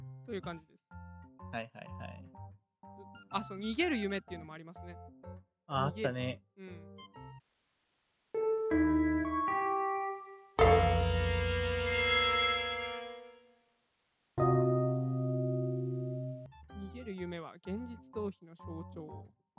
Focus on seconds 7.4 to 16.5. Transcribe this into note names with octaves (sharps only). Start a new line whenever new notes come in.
A4
D#2 D#4 E4
C#6
G4
B1 F2 E3 A#3 B3 A4 F5
E6 G#6 C7
C3 F4 F#4 D#5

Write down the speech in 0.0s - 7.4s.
という感じです。いはいはい。あ、そう、逃げる夢っていうのもありますね。あ、あったね。うん。